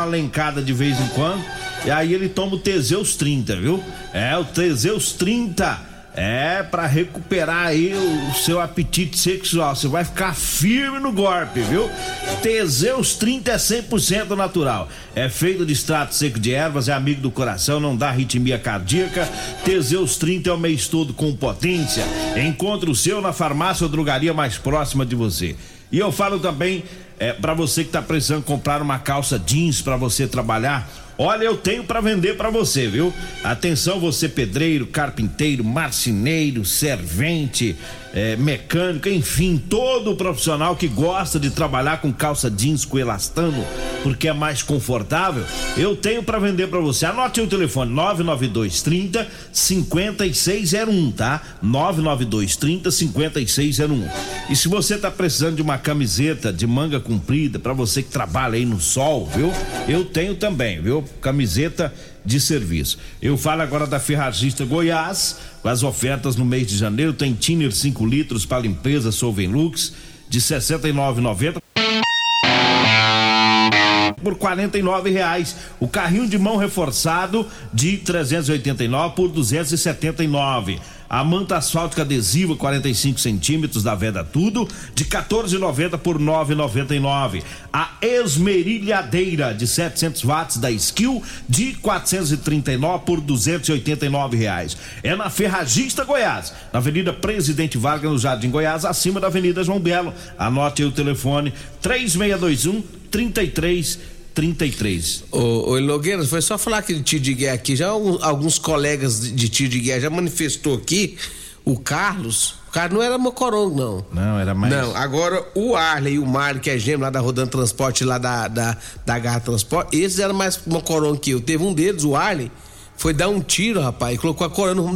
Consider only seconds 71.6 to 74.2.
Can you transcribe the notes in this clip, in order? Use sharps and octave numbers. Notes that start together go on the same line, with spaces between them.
A3
A#5
F2 B2
A2
G#2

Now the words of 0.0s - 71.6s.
uma lencada de vez em quando. E aí ele toma o Teseus 30, viu? É, o Teseus 30. É, pra recuperar aí o seu apetite sexual. Você vai ficar firme no golpe, viu? Teseus 30 é 100% natural. É feito de extrato seco de ervas, é amigo do coração, não dá arritmia cardíaca. Teseus 30 é o mês todo com potência. Encontre o seu na farmácia ou drogaria mais próxima de você. E eu falo também é, para você que tá precisando comprar uma calça jeans para você trabalhar. Olha, eu tenho para vender para você, viu? Atenção, você pedreiro, carpinteiro, marceneiro, servente, é, mecânico, enfim, todo profissional que gosta de trabalhar com calça jeans com elastano, porque é mais confortável. Eu tenho para vender para você. Anote o telefone 99230 5601, tá? 99230 5601. E se você tá precisando de uma camiseta de manga comprida para você que trabalha aí no sol, viu? Eu tenho também, viu? Camiseta de serviço. Eu falo agora da Ferragista Goiás, com as ofertas no mês de janeiro, tem Tiner 5 litros para limpeza Solvenlux de 69,90